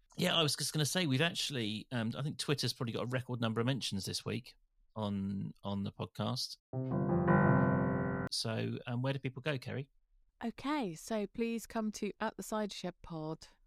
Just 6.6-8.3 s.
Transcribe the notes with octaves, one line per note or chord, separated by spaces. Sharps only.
C3
G1
F2
G1
C3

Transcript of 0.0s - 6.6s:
Yeah, I was just going to say we've actually. Um, I think Twitter's probably got a record number of mentions this week on on the podcast.